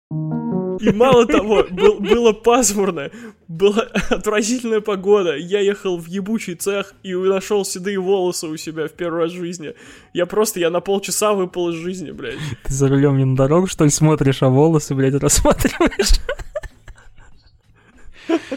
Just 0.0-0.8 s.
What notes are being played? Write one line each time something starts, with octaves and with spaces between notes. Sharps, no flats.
D#3
A#3
F#3